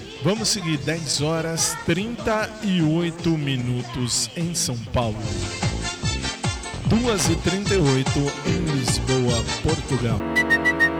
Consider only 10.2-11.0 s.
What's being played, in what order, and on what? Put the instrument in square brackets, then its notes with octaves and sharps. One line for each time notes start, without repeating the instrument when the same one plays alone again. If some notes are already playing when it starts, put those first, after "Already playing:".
Already playing: [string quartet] D#2 C#3 E3 A#3
[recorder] B6
A#6
B6
A#6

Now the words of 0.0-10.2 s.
Vamos seguir 10 horas 38 minutos em São Paulo. 2 e 38 em Lisboa, Portugal.